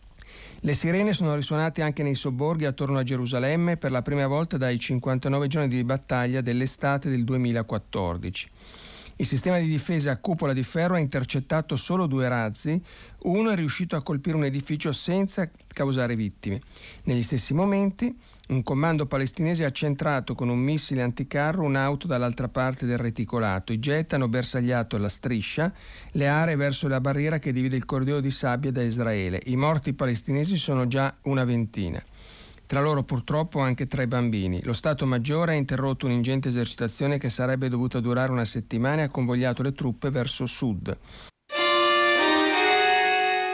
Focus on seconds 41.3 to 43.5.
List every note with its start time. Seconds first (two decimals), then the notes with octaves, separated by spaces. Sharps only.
41.51 F4 D5
42.17 D#4 G4
42.54 F#4 G#4